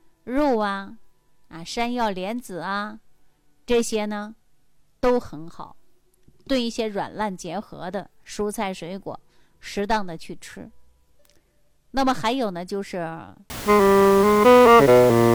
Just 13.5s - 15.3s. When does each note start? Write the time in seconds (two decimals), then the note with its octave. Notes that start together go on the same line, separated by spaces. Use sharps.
13.67 G#3
13.80 G3
14.24 G#3
14.44 B3
14.66 A#3
14.80 C#3
14.87 B2
15.10 A#2